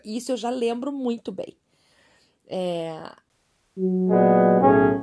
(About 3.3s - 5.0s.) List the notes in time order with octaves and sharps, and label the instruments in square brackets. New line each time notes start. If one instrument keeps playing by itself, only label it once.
[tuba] F#3
[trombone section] A#2 G#3 B3
[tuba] B1 [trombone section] A2 C#4 G#4